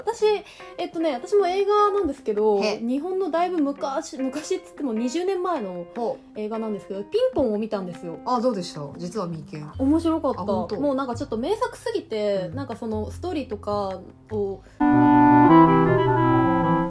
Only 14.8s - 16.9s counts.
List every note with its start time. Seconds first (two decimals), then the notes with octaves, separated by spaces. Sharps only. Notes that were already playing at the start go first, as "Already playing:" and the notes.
Already playing: B3 D4
14.90 B2
15.09 B2
15.27 B2
15.42 F4
15.47 E3 C4 E4
15.66 C3 C4 E4
15.85 B2 F4
15.96 E4
16.04 B2 D4
16.16 C4 E4
16.23 A2
16.42 F3
16.61 E3 C4 E4